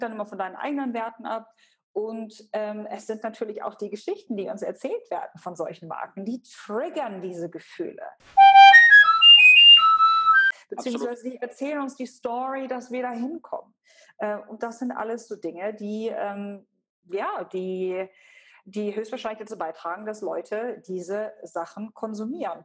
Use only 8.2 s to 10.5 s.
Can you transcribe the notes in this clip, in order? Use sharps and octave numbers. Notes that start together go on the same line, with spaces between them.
G5
G5
A#6
G#6
E6
F7
D#7
F7
E6
E6
G6